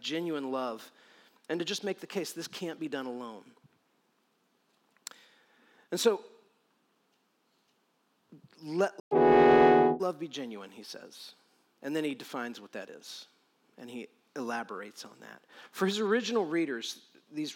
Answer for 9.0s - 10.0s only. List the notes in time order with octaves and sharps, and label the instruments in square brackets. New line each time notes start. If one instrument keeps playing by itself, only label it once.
[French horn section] D#2 D3 E3 B3 F#4 G#4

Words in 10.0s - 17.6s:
love be genuine, he says. And then he defines what that is. And he elaborates on that. For his original readers, these